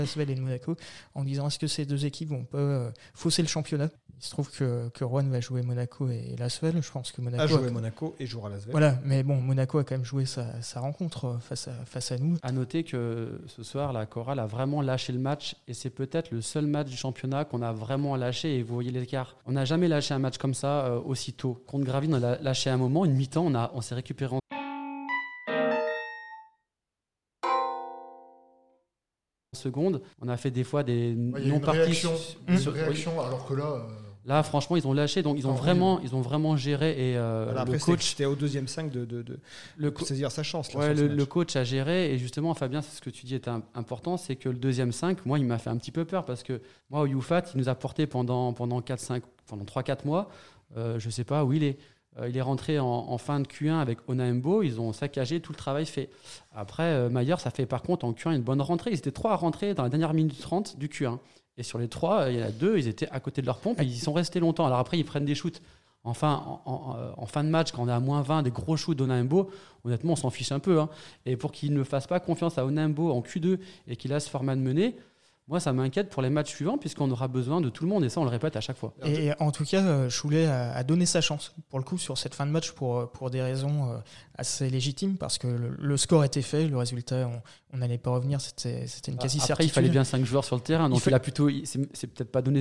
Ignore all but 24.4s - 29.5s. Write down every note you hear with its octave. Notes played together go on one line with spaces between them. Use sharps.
C#4 A5
B5
E2 A#3 C4 A#4 D#5
A5
A#6
C4 F4 A#4 B4